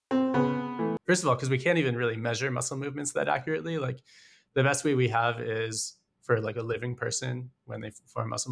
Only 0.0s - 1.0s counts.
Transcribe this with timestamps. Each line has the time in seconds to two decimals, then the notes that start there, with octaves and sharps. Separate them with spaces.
0.11 C4
0.34 C#3 B3
0.79 E3 A3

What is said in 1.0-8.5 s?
First of all, because we can't even really measure muscle movements that accurately. Like the best way we have is for like a living person when they form muscle